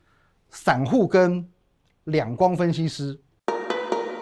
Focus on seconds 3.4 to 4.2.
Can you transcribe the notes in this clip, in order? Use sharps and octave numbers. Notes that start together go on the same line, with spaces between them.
A#4
B4
A#4